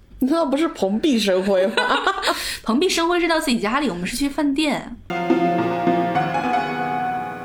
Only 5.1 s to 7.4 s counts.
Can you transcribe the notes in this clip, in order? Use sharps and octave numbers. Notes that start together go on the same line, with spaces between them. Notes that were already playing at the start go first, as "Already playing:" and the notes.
Already playing: F3 F#3 F5
F3
A#2
F3
D#2 F#5
G#5
B3
F#5